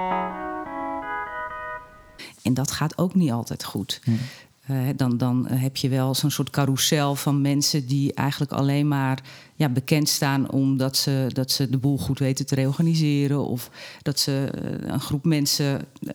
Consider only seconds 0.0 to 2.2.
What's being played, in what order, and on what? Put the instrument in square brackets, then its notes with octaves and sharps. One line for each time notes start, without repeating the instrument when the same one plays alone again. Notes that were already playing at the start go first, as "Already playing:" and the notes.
Already playing: [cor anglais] F#3
[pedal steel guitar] E4 G#4
D#4 F#4
C#4 E4
G#4 B4
B4 D#5
B4 D#5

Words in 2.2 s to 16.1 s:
En dat gaat ook niet altijd goed. Hmm. Uh, dan, dan heb je wel zo'n soort carousel van mensen die eigenlijk alleen maar ja, bekend staan omdat ze, dat ze de boel goed weten te reorganiseren. Of dat ze een groep mensen